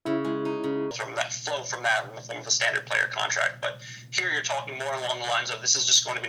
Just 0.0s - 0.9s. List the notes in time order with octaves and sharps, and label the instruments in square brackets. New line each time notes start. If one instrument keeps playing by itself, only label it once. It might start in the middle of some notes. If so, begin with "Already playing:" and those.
[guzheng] C#3 [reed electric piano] E4
[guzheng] G#3
D#4
C#3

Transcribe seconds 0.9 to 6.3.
from that flow from that in the form of a standard player contract. But here, you're talking more along the lines of this is just going to be